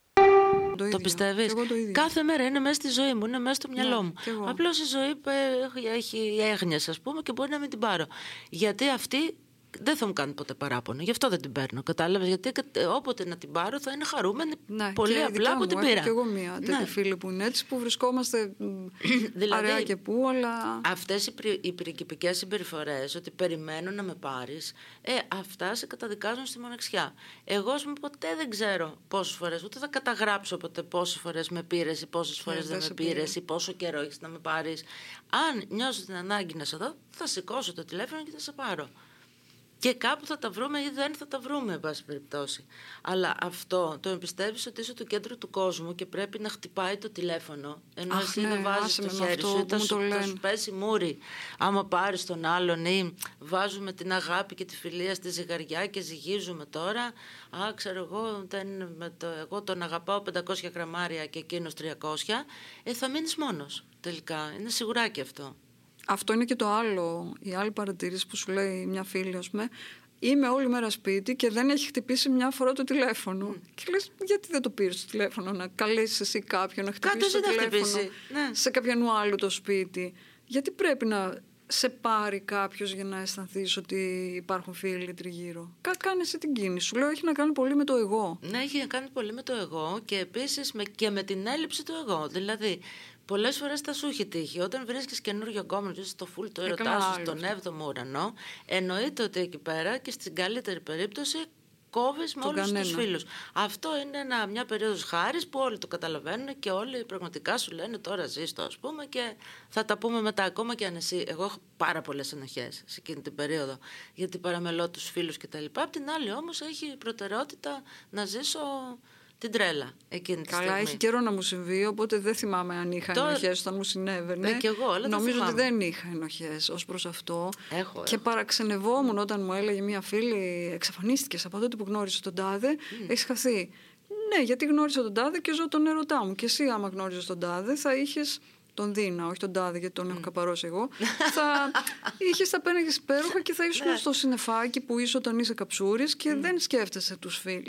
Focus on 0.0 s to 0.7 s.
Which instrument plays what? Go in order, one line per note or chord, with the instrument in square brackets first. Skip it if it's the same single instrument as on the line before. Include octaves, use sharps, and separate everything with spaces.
[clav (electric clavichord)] G4